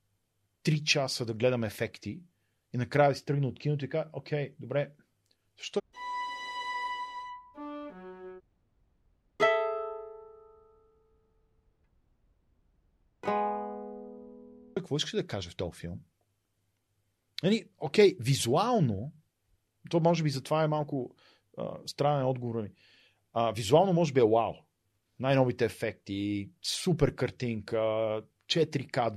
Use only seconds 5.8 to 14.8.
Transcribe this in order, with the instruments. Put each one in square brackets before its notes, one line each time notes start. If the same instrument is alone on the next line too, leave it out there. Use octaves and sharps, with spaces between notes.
[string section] B5
D4
F#3
[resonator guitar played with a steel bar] G#4 A4 E5
[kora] G#3 B3 B4